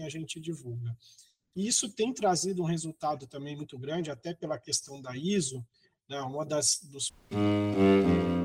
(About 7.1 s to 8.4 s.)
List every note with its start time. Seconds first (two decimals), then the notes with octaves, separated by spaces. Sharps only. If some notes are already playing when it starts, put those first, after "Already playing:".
7.33 G#2
7.77 G2
8.06 F2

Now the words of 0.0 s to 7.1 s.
a gente divulga. E isso tem trazido um resultado também muito grande, até pela questão da ISO, né, uma das dos